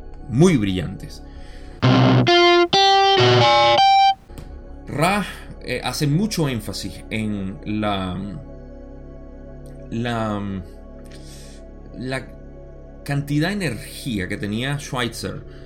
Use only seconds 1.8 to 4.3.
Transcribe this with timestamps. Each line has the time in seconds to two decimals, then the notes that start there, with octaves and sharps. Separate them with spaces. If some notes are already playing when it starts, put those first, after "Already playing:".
1.83 B1 C3
2.28 F4
2.74 G4
3.18 A#2 F#4
3.41 D5 G#5
3.78 G5